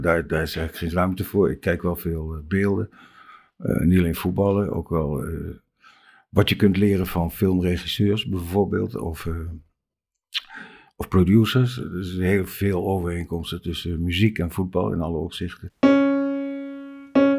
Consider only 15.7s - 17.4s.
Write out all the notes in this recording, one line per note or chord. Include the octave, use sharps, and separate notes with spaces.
C#4
C#4